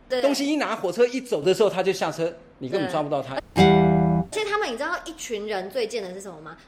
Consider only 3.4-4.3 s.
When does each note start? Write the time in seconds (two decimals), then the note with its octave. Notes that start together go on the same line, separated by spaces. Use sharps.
3.56 E2 E3 G3 F5 F#5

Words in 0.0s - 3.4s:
对东西一拿，火车一走的时候他就下车，你根本抓不到他而。